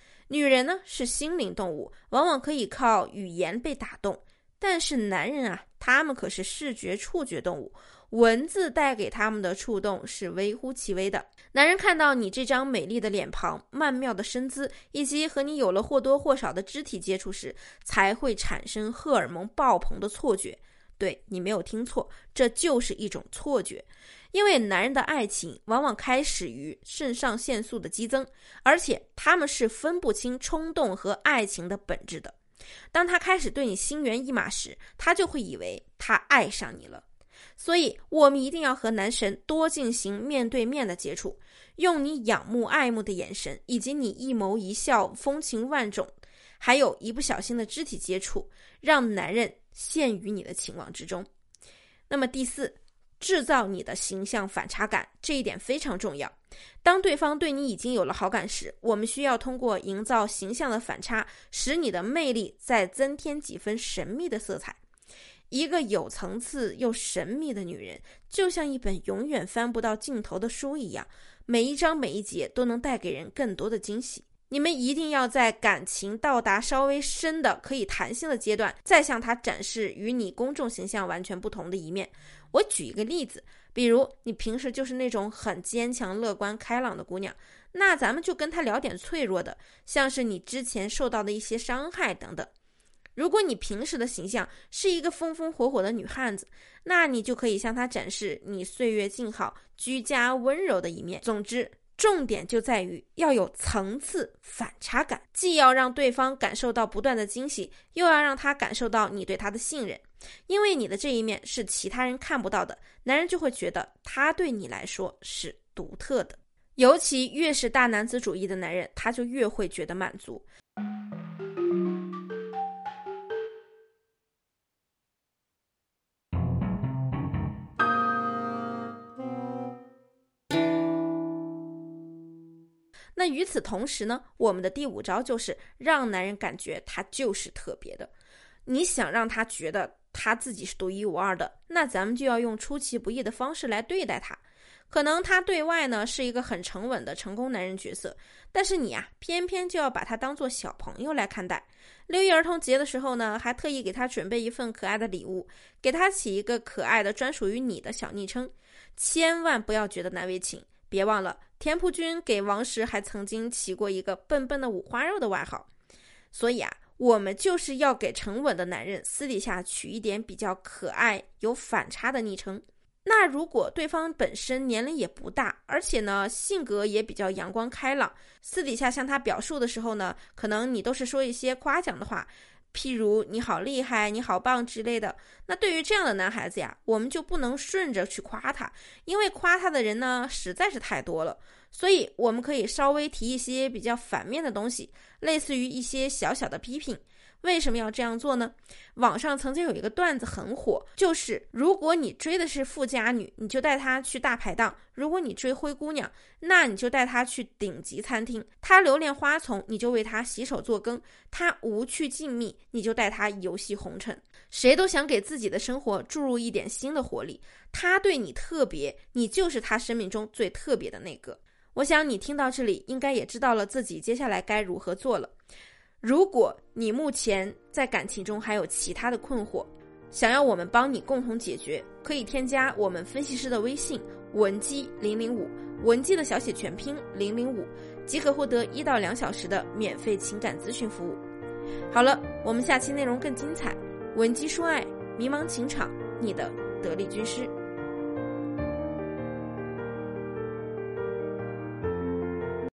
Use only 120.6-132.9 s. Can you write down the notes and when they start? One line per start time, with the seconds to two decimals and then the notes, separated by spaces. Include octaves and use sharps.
120.77 G#3
121.12 E3
121.39 G4
121.57 F4
121.71 F#3
121.85 D#4
122.13 D6
122.30 A4
122.53 G5
122.86 G#5
123.06 G4
123.30 A4
126.33 E1 F2
126.61 A1 F#3 G#3
126.83 C3
127.12 F#1 F2 D#3 C#4
127.33 F1 C#2 F#2 D#3
127.79 G#2 C3 A#3 D#6 G6
129.18 B2 B3 C4
130.51 E3 D4